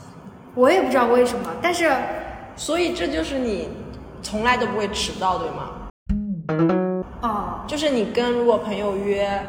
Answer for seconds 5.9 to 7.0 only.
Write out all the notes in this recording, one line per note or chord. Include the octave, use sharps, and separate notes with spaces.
G#3
C#3
D#3
E3
F#3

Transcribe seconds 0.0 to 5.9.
我也不知道为什么，但是所以这就是你从来都不会迟到，对吗？